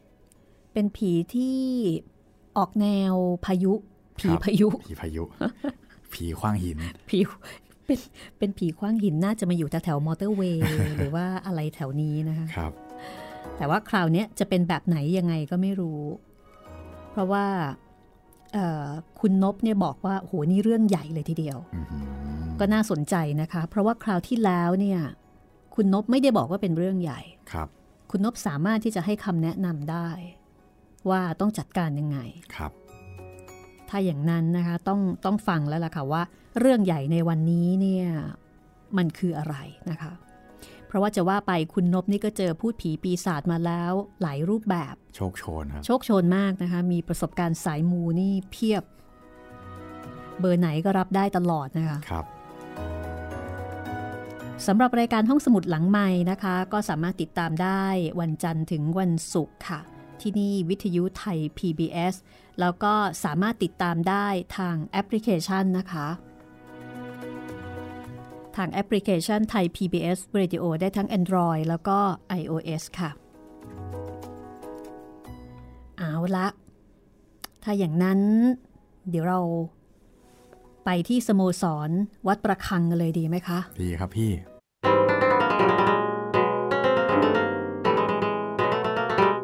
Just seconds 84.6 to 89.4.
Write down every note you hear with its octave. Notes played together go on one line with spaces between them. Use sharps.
G#2 E3 G3 C4
D4
C4
B3
A#3
G#3
A#2 F#3 G3
G#3
G3
G#3
B2 F#3 G#3
C#4
C4
A#3
G2 D#3 F#3 G#3
A3
A#3
A2 E3 G3 A3
G#3
G#3
G#3
B2 F#3 G#3
A3
A3
A#3
A3
G3 G#3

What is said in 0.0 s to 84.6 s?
เป็นผีที่ออกแนวพายุผีครับพายุ ผีพายุผีขว้างหินผีเป็นเป็นผีคว้างหินน่าจะมาอยู่แถวๆมอเตอร์เวย์หรือว่าอะไรแถวนี้นะคะครับแต่ว่าคราวเนี้ยจะเป็นแบบไหนยังไงก็ไม่รู้เพราะว่าเอ่อคุณนบเนี่ยบอกว่าโหนี่เรื่องใหญ่เลยทีเดียวอือหือก็น่าสนใจนะคะ เพราะว่าคราวที่แล้วเนี่ยคุณนบไม่ได้บอกว่าเป็นเรื่องใหญ่ครับคุณนบสามารถที่จะให้คำแนะนำได้ว่าต้องจัดการยังไงครับถ้าอย่างนั้นนะคะต้องต้องฟังแล้วล่ะค่ะว่าเรื่องใหญ่ในวันนี้เนี่ยมันคืออะไรนะคะเพราะว่าจะว่าไปคุณนบนี่ก็เจอพูดผีปีศาจมาแล้วหลายรูปแบบ โชคโชนครับ โชคโชนมากนะคะ มีประสบการณ์สายมูนี่เพียบเบอร์ไหนก็รับได้ตลอดนะคะ ครับสำหรับรายการห้องสมุดหลังใหม่นะคะ ก็สามารถติดตามได้วันจันทร์ถึงวันศุกร์ค่ะ ที่นี่วิทยุไทย PBS แล้วก็สามารถติดตามได้ทางแอปพลิเคชันนะคะ ทางแอปพลิเคชันไทย PBS Radio ได้ทั้ง Android แล้วก็ iOS ค่ะ เอาละถ้าอย่างนั้นเดี๋ยวเราไปที่สโมสรวัดระฆังกันเลยดีไหมคะ ดีครับพี่